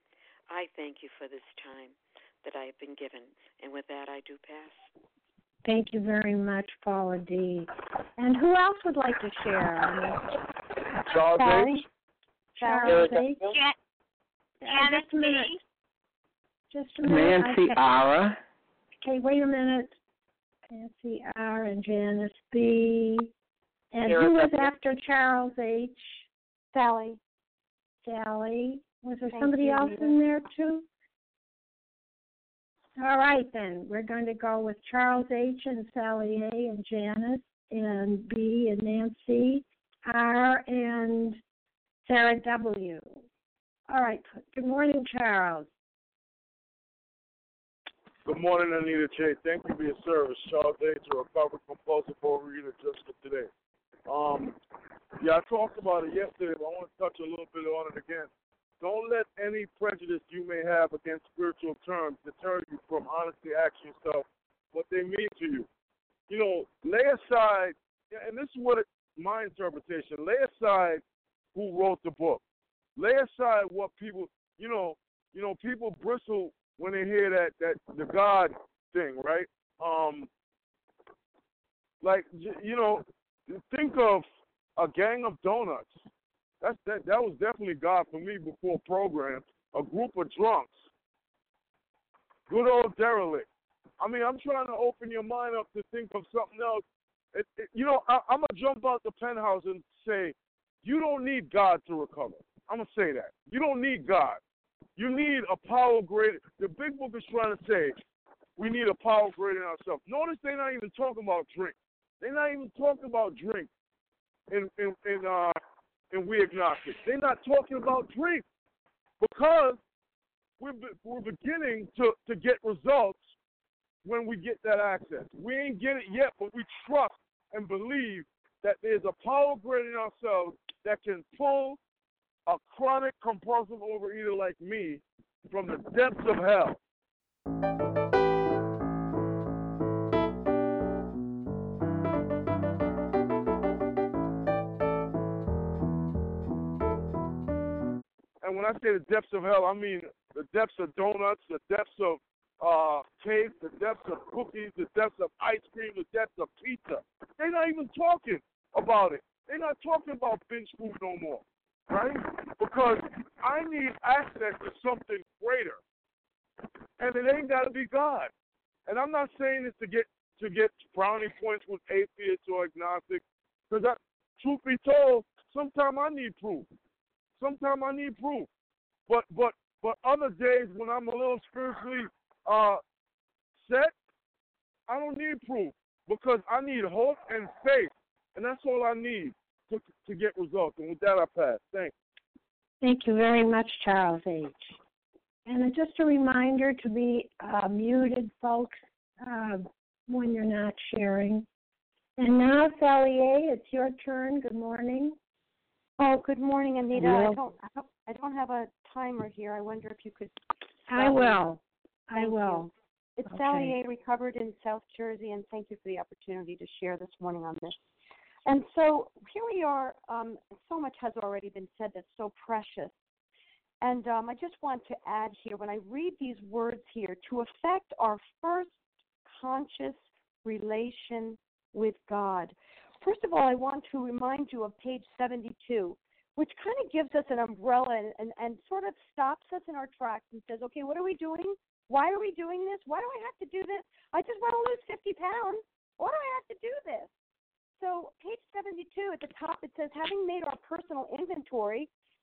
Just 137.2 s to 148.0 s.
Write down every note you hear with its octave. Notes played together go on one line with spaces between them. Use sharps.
A1
D5 G5
A2 E3 A4 D5
A4 D5
A1 G4 B4
A2 E3
A1
A2 E3
A1
A2 E3
B1 E4 A4
B2 D4 G4
B1
B2
G1
G2 E3
E4
G1 D4
D4
G2 E3 E4
D4
B1 D4
D4
B2 D4 G4
E4 A4
B1 E4 A4
D4 G4
B2 D4 G4
D4 G4
A1 E4
A2 E3 D5 G5
A1 A4 D5
A2 E3
E1
E2 E3
E1
E2 E3
E1 E4 A4
E2 B2 E4
E1 D4
B2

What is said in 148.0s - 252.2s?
And when I say the depths of hell, I mean the depths of donuts, the depths of uh, cake, the depths of cookies, the depths of ice cream, the depths of pizza. They're not even talking about it. They're not talking about binge food no more, right? Because I need access to something greater, and it ain't got to be God. And I'm not saying this to get to get brownie points with atheists or agnostics, because truth be told, sometimes I need proof. Sometimes I need proof. But but but other days when I'm a little spiritually uh, set, I don't need proof because I need hope and faith, and that's all I need to to get results. And with that, I pass. Thanks. Thank you very much, Charles H. And just a reminder to be uh, muted, folks, uh, when you're not sharing. And now, Sally A., it's your turn. Good morning. Oh, good morning, Anita. Hello. I don't, I don't, I don't have a timer here. I wonder if you could. I will. I Thank will. It's Okay. Sally A. recovered in South Jersey, and thank you for the opportunity to share this morning on this. And so here we are. Um, so much has already been said that's so precious. And um, I just want to add here when I read these words here to affect our first conscious relation with God. First of all, I want to remind you of page 72, which kind of gives us an umbrella and, and, and sort of stops us in our tracks and says, okay, what are we doing? Why are we doing this? Why do I have to do this? I just want to lose 50 pounds. Why do I have to do this? So, page 72 at the top, it says, having made our personal inventory,